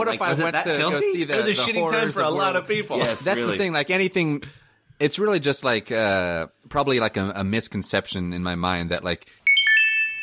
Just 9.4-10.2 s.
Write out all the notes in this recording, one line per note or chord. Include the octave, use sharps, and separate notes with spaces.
C#7
G7
A6
E7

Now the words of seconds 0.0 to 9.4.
What Like, if I was it went that to go filthy? see the it was a the shitty time for a lot of people. Yes, That's really. the thing. Like anything, it's really just like uh, probably like a, a misconception in my mind that like